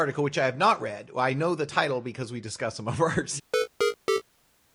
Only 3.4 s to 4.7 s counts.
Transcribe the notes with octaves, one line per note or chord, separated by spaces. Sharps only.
A4 B4
G#4 A#4
G4 A4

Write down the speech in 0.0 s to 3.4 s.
article, which I have not read, I know the title because we discussed some of ours.